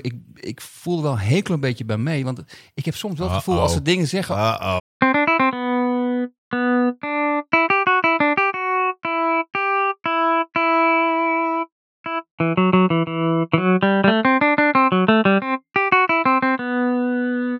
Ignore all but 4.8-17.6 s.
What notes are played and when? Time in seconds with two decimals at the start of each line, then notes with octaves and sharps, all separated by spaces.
5.02 C4
5.14 D4
5.27 E4
5.40 C4
5.53 B3
6.53 B3
7.03 D4
7.53 E4
7.70 G4
7.87 F#4
8.04 E4
8.20 D4
8.37 G4
8.54 F#4
9.05 E4
9.55 G4
10.06 E4
10.56 E4
12.06 E4
12.40 E3
12.57 F#3
12.73 F#3
12.90 E3
13.07 E3
13.53 E3
13.58 F#3
13.83 G3
14.04 G3
14.08 A3
14.25 C4
14.41 D4
14.58 D4
14.75 C4
14.92 F#3
15.08 A3
15.25 G3
15.42 C4
15.76 G4
15.92 F#4
16.09 E4
16.26 C4
16.42 C4
16.59 B3